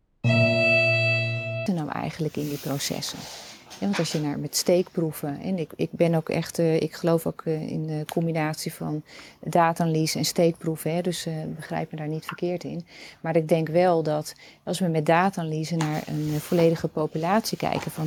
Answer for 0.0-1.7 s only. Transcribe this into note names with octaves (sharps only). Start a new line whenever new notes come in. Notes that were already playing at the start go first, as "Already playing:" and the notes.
A#2 E5